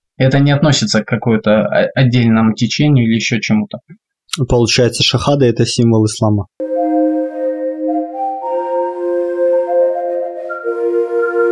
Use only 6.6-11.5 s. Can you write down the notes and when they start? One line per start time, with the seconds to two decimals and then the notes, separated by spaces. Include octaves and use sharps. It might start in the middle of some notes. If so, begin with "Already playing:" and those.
Already playing: D#4 C5
6.76 F5
7.31 D#5
7.87 F5
8.14 G5
8.42 F4 C5 A#5
9.53 A#5
9.66 F5
9.80 D#5
9.94 F5
10.07 D#5
10.21 F5
10.35 D#5
10.49 F6
10.63 F4 A#4
11.18 F6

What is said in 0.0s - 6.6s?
Это не относится к какой-то о- отдельному течению или еще чему-то. Получается, шахада это символ ислама.